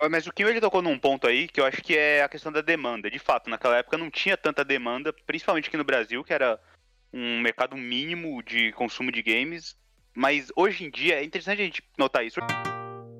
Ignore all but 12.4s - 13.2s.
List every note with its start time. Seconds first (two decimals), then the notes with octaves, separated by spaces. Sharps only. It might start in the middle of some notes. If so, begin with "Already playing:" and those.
Already playing: A#2 A#3
12.49 G4
12.65 G4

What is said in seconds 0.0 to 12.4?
É... Mas o Kim ele tocou num ponto aí que eu acho que é a questão da demanda. De fato, naquela época não tinha tanta demanda, principalmente aqui no Brasil, que era um mercado mínimo de consumo de games. Mas hoje em dia, é interessante a gente notar isso.